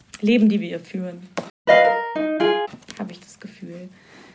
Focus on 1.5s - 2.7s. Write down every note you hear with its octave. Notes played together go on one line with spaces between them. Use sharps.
B4 D#5 F5
A#4
D#4
F4 G#4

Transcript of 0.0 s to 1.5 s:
Leben, die wir hier führen,